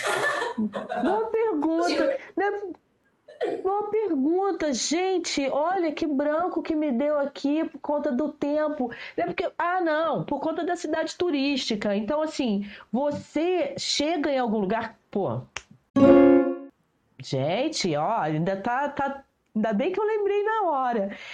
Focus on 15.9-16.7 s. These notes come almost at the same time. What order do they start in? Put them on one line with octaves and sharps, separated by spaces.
C#4 C#5 F4 C5